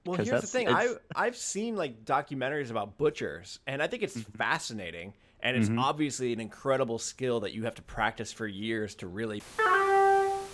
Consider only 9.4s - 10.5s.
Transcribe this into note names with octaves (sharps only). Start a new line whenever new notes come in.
A4
F#4
G4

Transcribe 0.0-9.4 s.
Well, here's the thing. I I've seen like documentaries about butchers, and I think it's Mm-hmm. fascinating. And it's obviously an incredible skill that you have to practice for years to really